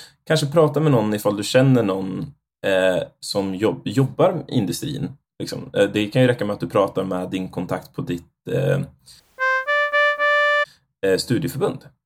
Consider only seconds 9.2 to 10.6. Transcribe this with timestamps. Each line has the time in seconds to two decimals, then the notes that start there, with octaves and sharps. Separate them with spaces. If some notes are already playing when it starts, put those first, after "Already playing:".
9.40 C5
9.67 D5
9.93 D5
10.20 D5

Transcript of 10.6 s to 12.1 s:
eh studieförbund.